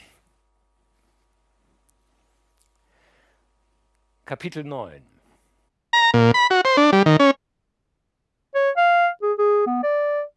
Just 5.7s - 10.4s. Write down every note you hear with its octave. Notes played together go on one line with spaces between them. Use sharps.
A#5
A#2
B5
F#4
C5
D4
G3
D#3
C#4
C#5
F5
G#4
G#4
B3
D5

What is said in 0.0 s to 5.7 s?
Kapitel 9